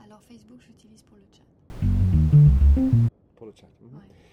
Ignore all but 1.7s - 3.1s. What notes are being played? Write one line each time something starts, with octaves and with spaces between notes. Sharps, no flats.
F#1
F#2
D#2
D3
C2
C#2
C4
A#2